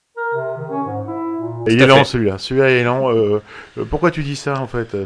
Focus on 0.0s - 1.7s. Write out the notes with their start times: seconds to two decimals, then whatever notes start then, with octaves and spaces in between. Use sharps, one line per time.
0.17 A#4
0.34 C3
0.57 D#3
0.70 C#4
0.85 G#2
1.07 E4
1.36 A#2